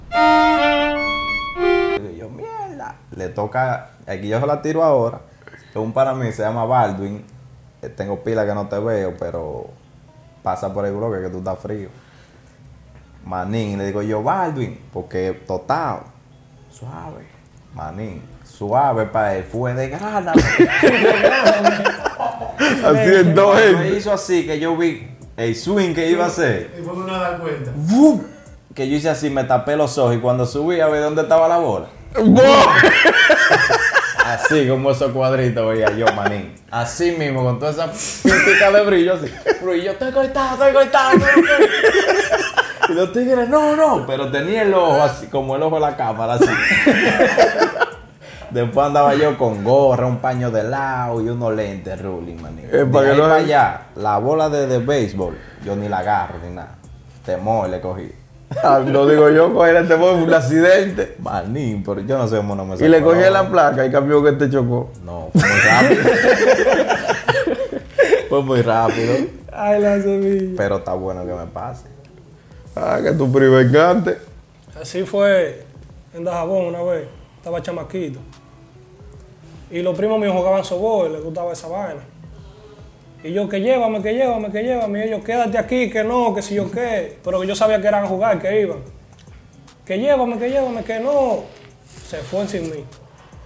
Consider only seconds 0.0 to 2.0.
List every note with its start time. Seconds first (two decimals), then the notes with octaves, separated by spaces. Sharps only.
0.13 D#4 F5
0.59 D4
0.98 C#6
1.58 F4 G4